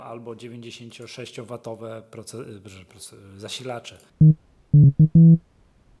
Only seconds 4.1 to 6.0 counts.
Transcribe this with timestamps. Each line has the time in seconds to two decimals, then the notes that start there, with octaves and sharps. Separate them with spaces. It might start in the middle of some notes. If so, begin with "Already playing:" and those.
4.21 D#3
4.74 D3
4.84 C#3
4.99 D#3
5.15 E3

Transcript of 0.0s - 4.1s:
albo 96-watowe zasilacze.